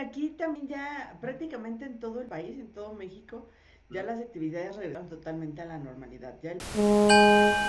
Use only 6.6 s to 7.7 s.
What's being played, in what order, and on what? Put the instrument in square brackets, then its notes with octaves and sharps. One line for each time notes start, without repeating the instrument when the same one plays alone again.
[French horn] G#3
[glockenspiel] G#5 G6 F#7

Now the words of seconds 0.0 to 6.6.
aquí también ya prácticamente en todo el país, en todo México, ya las actividades regresan totalmente a la normalidad. Ya el